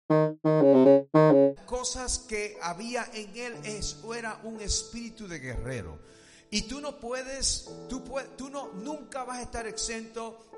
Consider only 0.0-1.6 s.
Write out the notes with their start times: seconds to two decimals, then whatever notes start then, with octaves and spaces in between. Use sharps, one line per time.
0.09 D#3
0.45 D#3
0.61 C#3
0.74 C3
0.85 C#3
1.14 D#3
1.31 C#3